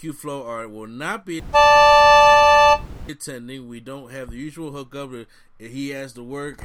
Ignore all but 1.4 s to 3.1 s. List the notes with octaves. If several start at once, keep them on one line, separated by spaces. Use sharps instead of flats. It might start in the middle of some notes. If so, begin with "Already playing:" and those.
D5 A5